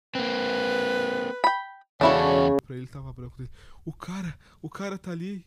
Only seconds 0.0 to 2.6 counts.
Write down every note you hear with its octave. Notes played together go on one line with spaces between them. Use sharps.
A#3 C4 B4
G5 B5
E2 C#3 D4 E4 F#4 A4 C#5